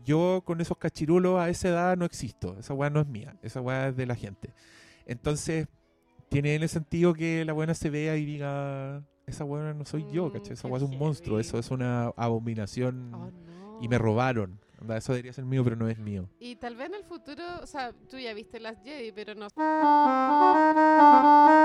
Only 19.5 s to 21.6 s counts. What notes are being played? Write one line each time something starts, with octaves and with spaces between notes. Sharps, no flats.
D#4
D4
C4
D4
F#4
D#4
D#4
D4
C4
D4
D#4